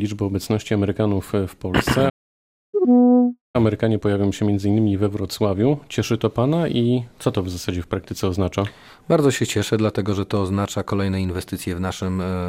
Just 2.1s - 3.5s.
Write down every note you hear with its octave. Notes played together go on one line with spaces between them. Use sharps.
G#4
F#4
B3